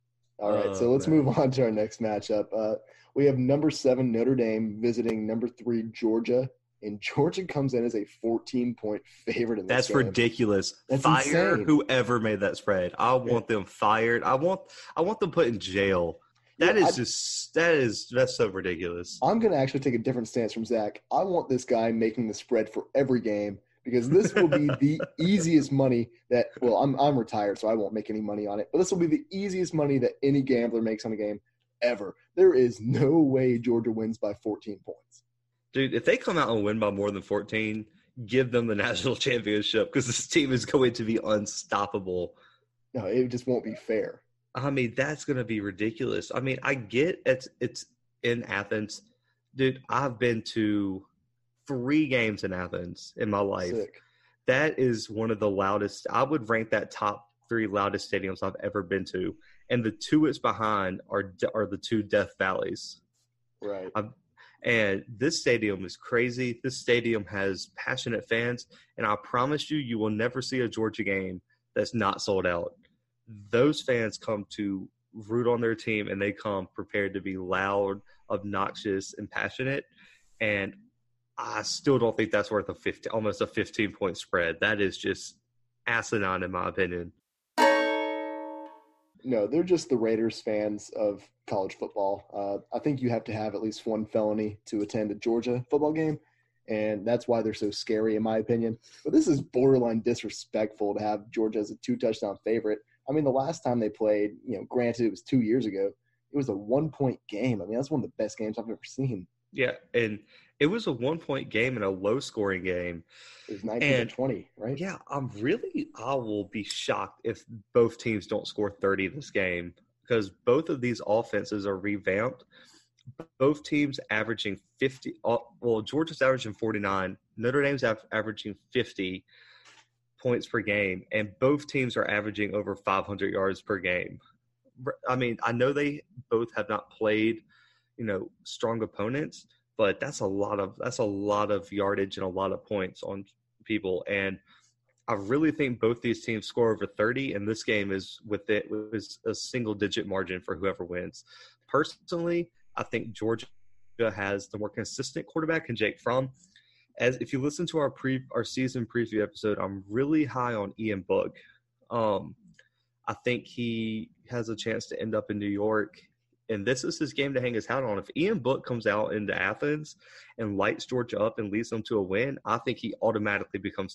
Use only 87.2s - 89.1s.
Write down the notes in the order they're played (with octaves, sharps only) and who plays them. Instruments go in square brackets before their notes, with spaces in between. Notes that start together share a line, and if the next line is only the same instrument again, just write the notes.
[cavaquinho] D#4 A4 C#5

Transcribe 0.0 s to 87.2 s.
All right, oh, so let's man. move on to our next matchup. Uh, we have number seven Notre Dame visiting number three Georgia and Georgia comes in as a 14 point favorite in this That's game. ridiculous. That's Fire insane. whoever made that spread. I want yeah. them fired. I want I want them put in jail. That yeah, is I, just that is that's so ridiculous. I'm gonna actually take a different stance from Zach. I want this guy making the spread for every game because this will be the easiest money that well, I'm I'm retired, so I won't make any money on it. But this will be the easiest money that any gambler makes on a game ever. There is no way Georgia wins by 14 points. Dude, if they come out and win by more than 14, give them the national championship because this team is going to be unstoppable. No, it just won't be fair. I mean, that's going to be ridiculous. I mean, I get it's it's in Athens. Dude, I've been to three games in Athens in my life. Sick. That is one of the loudest. I would rank that top three loudest stadiums I've ever been to, and the two it's behind are are the two Death Valleys. Right. I've, and this stadium is crazy. This stadium has passionate fans. And I promise you, you will never see a Georgia game that's not sold out. Those fans come to root on their team and they come prepared to be loud, obnoxious, and passionate. And I still don't think that's worth a 15, almost a 15 point spread. That is just asinine, in my opinion.